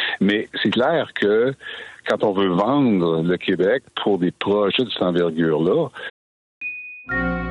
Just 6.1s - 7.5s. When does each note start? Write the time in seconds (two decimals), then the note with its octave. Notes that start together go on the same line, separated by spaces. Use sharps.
6.61 D#7
7.09 A#1 C4 F#4 F6 A#6